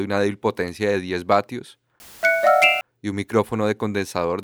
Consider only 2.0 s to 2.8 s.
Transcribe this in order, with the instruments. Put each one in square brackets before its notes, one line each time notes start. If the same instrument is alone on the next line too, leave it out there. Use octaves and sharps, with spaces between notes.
[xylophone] E5 F#6 C#7
D5 D#5 F5 F#5 E6 F6
C7 D7 E7 F7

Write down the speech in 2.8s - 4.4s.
y un micrófono de condensador